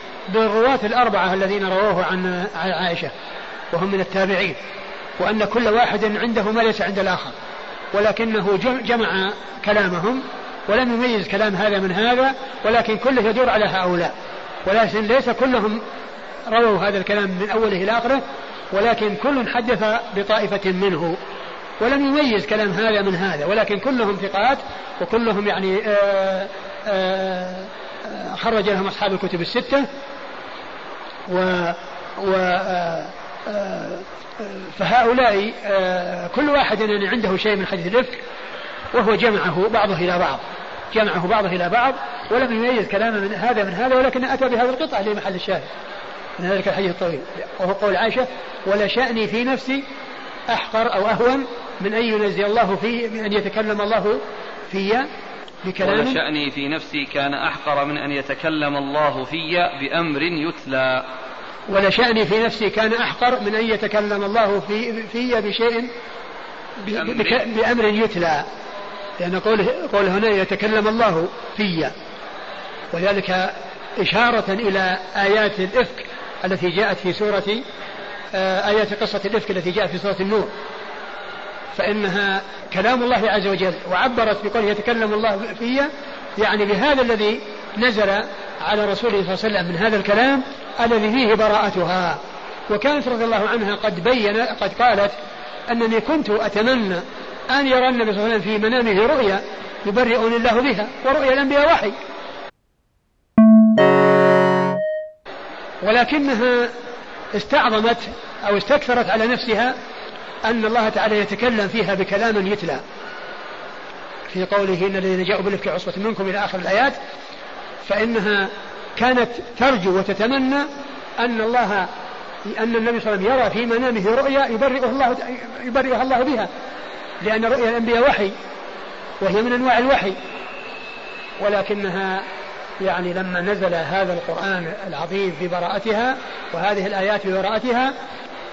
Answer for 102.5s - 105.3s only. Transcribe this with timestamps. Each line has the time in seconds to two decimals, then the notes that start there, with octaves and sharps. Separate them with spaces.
103.38 A3
103.78 C#3 F#3 D#5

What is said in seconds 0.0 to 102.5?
بالرواة الأربعة الذين رووه عن عائشة وهم من التابعين وأن كل واحد عنده ما ليس عند الآخر ولكنه جمع كلامهم ولم يميز كلام هذا من هذا ولكن كله يدور على هؤلاء. ولكن ليس كلهم رووا هذا الكلام من أوله إلى آخره ولكن كل حدث بطائفة منه. ولم يميز كلام هذا من هذا ولكن كلهم ثقات وكلهم يعني آآ آه، آآ آه، خرج لهم أصحاب الكتب الستة. و, و آه، فهؤلاء كل واحد يعني عنده شيء من حديث الإفك وهو جمعه بعضه إلى بعض جمعه بعضه إلى بعض. ولم يميز كلام من هذا من هذا ولكن أتى بهذا القطع لمحل الشاهد. من ذلك الحديث الطويل وهو قول عائشة ولا شأني في نفسي أحقر أو أهون من أن ينزي الله في من أن يتكلم الله في بكلام. ولا شأني في نفسي كان أحقر من أن يتكلم الله في بأمر يتلى. ولا شأني في نفسي كان أحقر من أن يتكلم الله في في بشيء بأمر, بأمر يتلى. لأن قوله, قوله هنا يتكلم الله في. ولذلك إشارة إلى آيات الإفك التي جاءت في سورة آيات قصة الإفك التي جاءت في سورة النور. فإنها كلام الله عز وجل وعبرت بقوله يتكلم الله في يعني بهذا الذي نزل على رسوله صلى الله عليه وسلم من هذا الكلام الذي فيه براءتها. وكانت رضي الله عنها قد بين قد قالت أنني كنت أتمنى أن يرى النبي صلى الله عليه وسلم في منامه رؤيا يبرئني الله بها ورؤيا الأنبياء وحي.